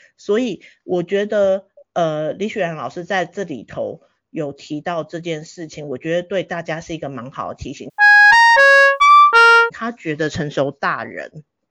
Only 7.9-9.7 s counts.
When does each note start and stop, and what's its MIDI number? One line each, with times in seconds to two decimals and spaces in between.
8.00 8.30 80
8.32 8.55 82
8.57 8.90 73
9.01 9.25 86
9.34 9.63 70